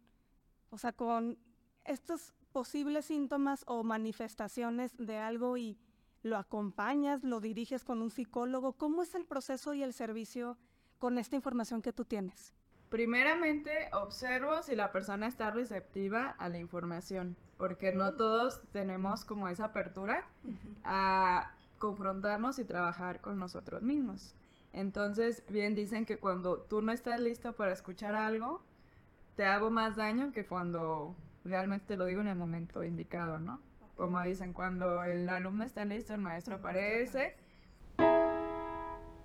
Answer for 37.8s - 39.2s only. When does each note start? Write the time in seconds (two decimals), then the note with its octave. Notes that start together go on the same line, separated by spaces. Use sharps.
37.99 E4 G#4 E5 A#5